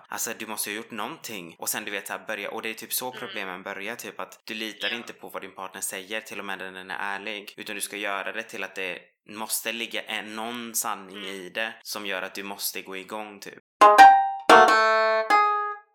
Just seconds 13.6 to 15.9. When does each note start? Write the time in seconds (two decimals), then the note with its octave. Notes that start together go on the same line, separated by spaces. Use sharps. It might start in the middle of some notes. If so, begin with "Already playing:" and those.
13.81 G#3
13.98 G5 A#5
14.49 F#3 A3 A#3
14.68 A3
15.30 G#4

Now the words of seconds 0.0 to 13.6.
Alltså du måste ju ha gjort någonting och sen du vet såhär börja och det är typ så problemen börjar typ att du litar Ja. inte på vad din partner säger till och med när den är ärlig utan du ska göra det till att det måste ligga en, någon sanning Mm. i det som gör att du måste gå igång typ.